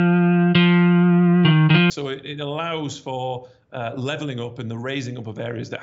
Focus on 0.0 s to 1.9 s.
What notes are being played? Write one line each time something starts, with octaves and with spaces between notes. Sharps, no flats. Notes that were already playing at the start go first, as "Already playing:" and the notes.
Already playing: F3
F3
D#3
D#3
F3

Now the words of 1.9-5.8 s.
So it, it allows for uh, leveling up and the raising up of areas that